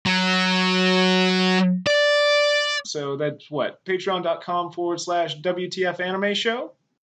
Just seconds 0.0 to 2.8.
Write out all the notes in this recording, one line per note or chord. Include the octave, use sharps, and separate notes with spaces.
F#3
D5